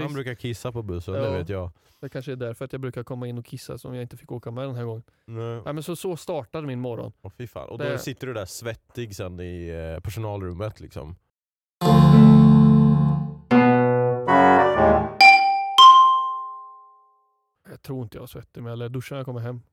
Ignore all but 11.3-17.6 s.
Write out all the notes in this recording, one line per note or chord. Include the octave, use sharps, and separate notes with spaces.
D2 F3
A3
B2
F#2 C#3 F#3 F#4 B5
D5
D#2 A2 G#3
G5
C6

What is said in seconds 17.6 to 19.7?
Jag tror inte jag är svettig, men eller duschar när jag kommer hem.